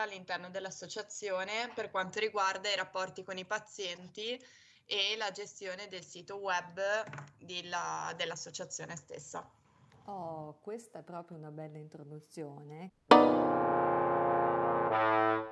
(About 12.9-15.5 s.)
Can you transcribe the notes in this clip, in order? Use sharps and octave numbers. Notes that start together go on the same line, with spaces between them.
F2 A#2 C#3 B3 D#4 D5
A2